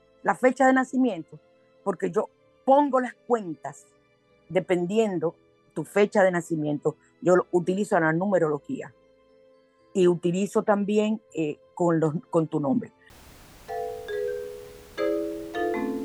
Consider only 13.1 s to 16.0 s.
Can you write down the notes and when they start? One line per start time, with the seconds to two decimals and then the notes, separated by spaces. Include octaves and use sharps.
13.68 A4 B4 F5 G5
14.08 G#4 B4
14.28 G6
14.98 E4 G#4 C5 D5 D#6
15.54 D#4 F4 A4 B4 F5
15.74 A3 C4 C#4 A4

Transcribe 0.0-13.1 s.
la fecha de nacimiento? Porque yo pongo las cuentas dependiendo tu fecha de nacimiento. Yo utilizo la numerología y utilizo también eh, con, los, con tu nombre.